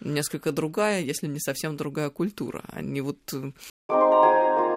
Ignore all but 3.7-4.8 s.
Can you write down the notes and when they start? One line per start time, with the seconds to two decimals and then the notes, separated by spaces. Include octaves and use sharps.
3.89 G#3 C4 D#4 D6
4.01 C6
4.12 A#5
4.23 G#3 C4 F4 G#5
4.56 A#3 F4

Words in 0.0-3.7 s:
несколько другая, если не совсем другая культура. Они вот э,